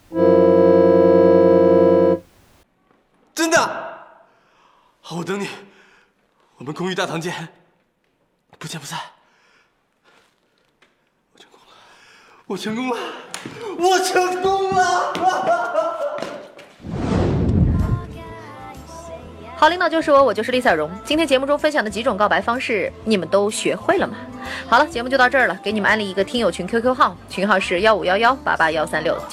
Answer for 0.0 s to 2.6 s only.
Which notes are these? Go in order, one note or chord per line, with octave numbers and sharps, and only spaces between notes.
F#2 F3 E4